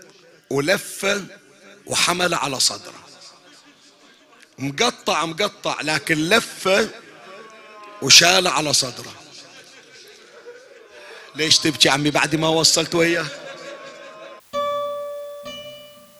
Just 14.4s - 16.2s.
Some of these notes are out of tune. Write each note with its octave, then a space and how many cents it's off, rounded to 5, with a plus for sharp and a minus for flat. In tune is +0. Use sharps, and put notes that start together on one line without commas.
D5 -25
D5 +10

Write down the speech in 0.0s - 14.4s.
ولفه وحمل على صدره. مقطع مقطع لكن لفه وشال على صدره. ليش تبكي عمي بعد ما وصلت وياه؟